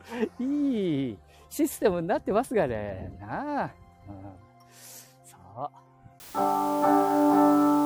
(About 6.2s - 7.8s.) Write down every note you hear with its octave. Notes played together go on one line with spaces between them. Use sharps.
D3 G3 D4 A4
D3 G3 D4 A4
D3 G3 D4 A4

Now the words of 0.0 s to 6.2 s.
いいシステムになってますがね、なあ。うん、さあ。